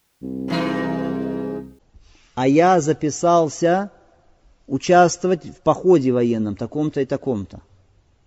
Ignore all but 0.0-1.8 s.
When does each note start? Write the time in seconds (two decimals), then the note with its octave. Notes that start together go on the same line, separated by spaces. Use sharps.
0.22 C2
0.48 G#2 E3 D#4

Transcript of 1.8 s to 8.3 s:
а я записался участвовать в походе военном, таком-то и таком-то.